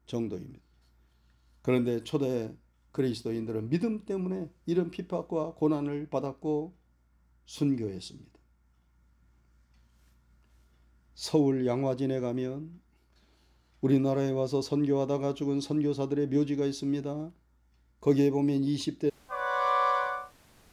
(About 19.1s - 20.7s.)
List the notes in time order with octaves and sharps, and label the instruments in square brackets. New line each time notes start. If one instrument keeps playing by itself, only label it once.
[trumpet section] B4 C#5 D5 F#5 C6 D6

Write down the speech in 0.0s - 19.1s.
정도입니다. 그런데 초대 그리스도인들은 믿음 때문에 이런 핍박과 고난을 받았고 순교했습니다. 서울 양화진에 가면 우리나라에 와서 선교하다가 죽은 선교사들의 묘지가 있습니다. 거기에 보면 20대,